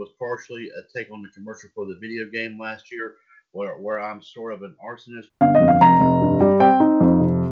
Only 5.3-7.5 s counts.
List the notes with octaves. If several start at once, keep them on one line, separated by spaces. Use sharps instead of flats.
G1 F5
D#5
F2
F5
F1 A#5
F1
G2
G3
C4 G5
D#4
F2
C3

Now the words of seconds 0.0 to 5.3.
was partially a take on the commercial for the video game last year, where where I'm sort of an arsonist